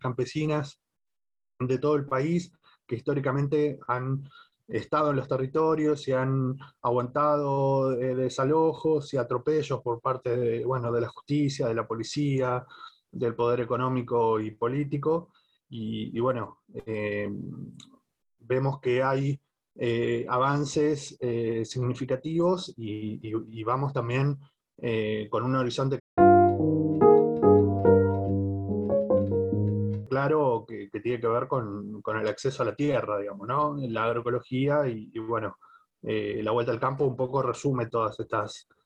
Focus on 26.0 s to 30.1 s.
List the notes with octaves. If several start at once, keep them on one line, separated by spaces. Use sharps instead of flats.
G2 F4
D#3
A#3 G#4
G2 G#4
G2 A#4
G2
G#3
C#5
G2 C5
A#4
G#2